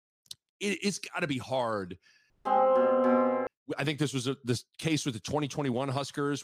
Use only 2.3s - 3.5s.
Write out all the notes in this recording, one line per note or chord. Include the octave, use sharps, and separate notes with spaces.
G#3 C4
B2
B2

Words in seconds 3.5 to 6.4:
I think this was a, this case with the 2021 Huskers.